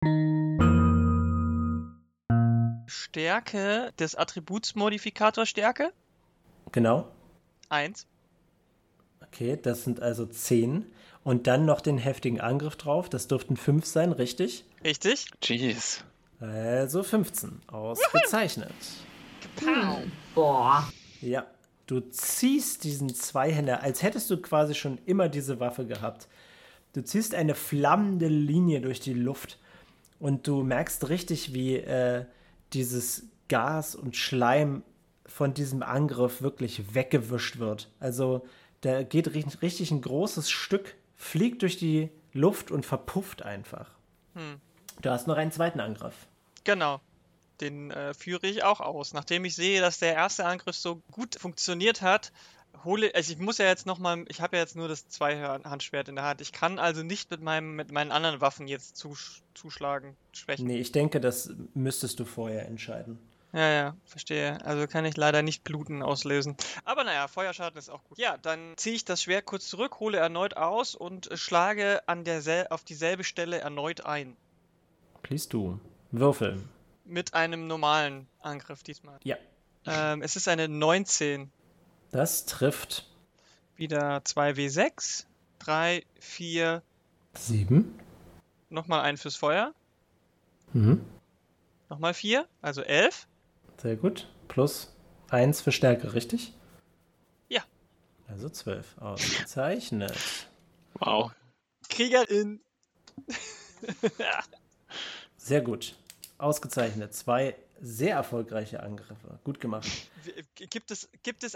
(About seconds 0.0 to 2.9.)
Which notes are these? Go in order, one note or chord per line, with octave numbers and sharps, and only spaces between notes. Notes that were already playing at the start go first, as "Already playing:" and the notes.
D#3 D#4
F2 E3 A#3 D#6
A#2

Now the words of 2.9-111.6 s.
Stärke des Attributsmodifikator Stärke? Genau. 1. Okay, das sind also 10. Und dann noch den heftigen Angriff drauf. Das dürften 5 sein, richtig? Richtig. Jeez. Also 15. Ausgezeichnet. Hm. Boah. Ja. Du ziehst diesen Zweihänder, als hättest du quasi schon immer diese Waffe gehabt. Du ziehst eine flammende Linie durch die Luft und du merkst richtig, wie äh, dieses Gas und Schleim von diesem Angriff wirklich weggewischt wird. Also da geht richtig ein großes Stück, fliegt durch die Luft und verpufft einfach. Hm. Du hast noch einen zweiten Angriff. Genau den äh, führe ich auch aus. Nachdem ich sehe, dass der erste Angriff so gut funktioniert hat, hole also ich muss ja jetzt nochmal, ich habe ja jetzt nur das Zweihandschwert in der Hand. Ich kann also nicht mit meinem mit meinen anderen Waffen jetzt zus zuschlagen, schwächen. Nee, ich denke, das müsstest du vorher entscheiden. Ja, ja, verstehe. Also kann ich leider nicht Bluten auslösen. Aber naja, Feuerschaden ist auch gut. Ja, dann ziehe ich das Schwert kurz zurück, hole erneut aus und schlage an der auf dieselbe Stelle erneut ein. Please du. Würfeln mit einem normalen Angriff diesmal. Ja. Ähm, es ist eine 19. Das trifft. Wieder 2w6. 3, 4. 7. Nochmal ein fürs Feuer. Mhm. Nochmal 4, also 11. Sehr gut. Plus 1 für Stärke, richtig? Ja. Also 12. Ausgezeichnet. Wow. Kriegerin. Sehr gut. Ausgezeichnet. Zwei sehr erfolgreiche Angriffe. Gut gemacht. Gibt es, gibt es